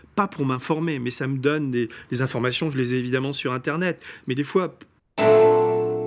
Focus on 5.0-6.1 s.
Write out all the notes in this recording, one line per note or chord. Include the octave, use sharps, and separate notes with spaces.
A#2 F#3 A3 C4 D4